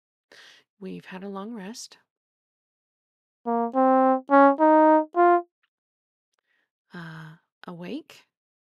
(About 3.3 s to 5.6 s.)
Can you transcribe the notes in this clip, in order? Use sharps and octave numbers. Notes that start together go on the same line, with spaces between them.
A#3
C4
C#4
D#4
F4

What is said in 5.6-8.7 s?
uh, awake,